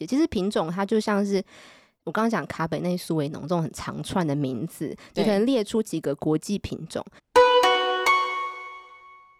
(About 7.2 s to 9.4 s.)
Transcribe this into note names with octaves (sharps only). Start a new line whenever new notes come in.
B4
F#4
C#6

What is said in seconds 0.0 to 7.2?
其实品种它就像是。我刚刚讲卡本内苏维农这种很长串的名字，对你可能列出几个国际品种，